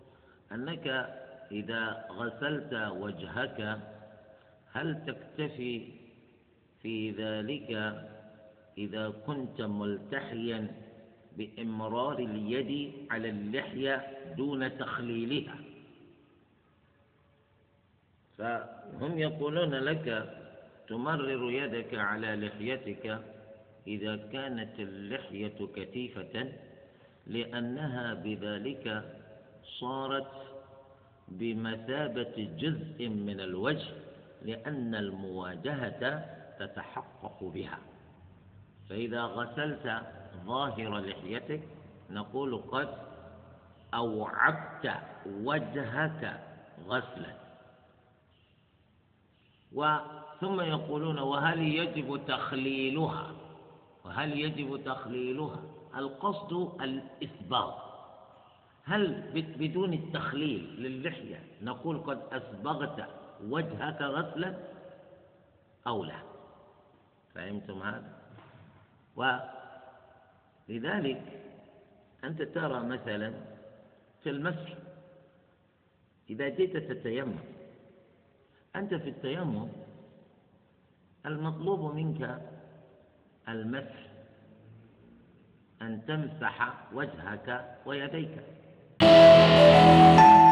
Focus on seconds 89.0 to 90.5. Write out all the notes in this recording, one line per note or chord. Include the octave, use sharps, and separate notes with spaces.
E3 G#3 E4 E5
D5
F#5
A5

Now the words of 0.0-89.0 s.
أنك إذا غسلت وجهك هل تكتفي في ذلك إذا كنت ملتحيا بإمرار اليد على اللحية دون تخليلها. فهم يقولون لك تمرر يدك على لحيتك إذا كانت اللحية كثيفة لأنها بذلك صارت بمثابة جزء من الوجه لأن المواجهة تتحقق بها. فإذا غسلت ظاهر لحيتك نقول قد أوعبت وجهك غسلا. وثم يقولون وهل يجب تخليلها؟ وهل يجب تخليلها؟ القصد الإسباغ هل بدون التخليل للحية نقول قد أسبغت وجهك غسلا أو لا؟ فهمتم هذا؟ ولذلك أنت ترى مثلا في المسح إذا جئت تتيمم أنت في التيمم المطلوب منك المسح أن تمسح وجهك ويديك